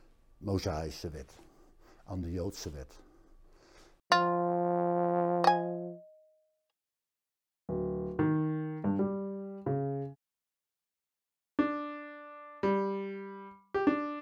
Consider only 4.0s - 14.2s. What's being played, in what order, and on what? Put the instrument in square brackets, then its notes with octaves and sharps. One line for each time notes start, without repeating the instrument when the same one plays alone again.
[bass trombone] F3 [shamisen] F4
[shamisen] D#5 G#5
[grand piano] D1
D#3
G2
G3
C#3
[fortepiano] D4
G3
G4
D4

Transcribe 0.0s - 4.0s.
Mosaïsche wet, aan de Joodse wet.